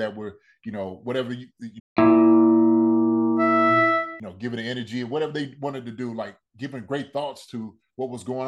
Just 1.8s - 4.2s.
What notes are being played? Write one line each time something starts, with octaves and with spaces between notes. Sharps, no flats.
A#2 E4
E5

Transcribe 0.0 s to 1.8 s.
that were, you know, whatever you, you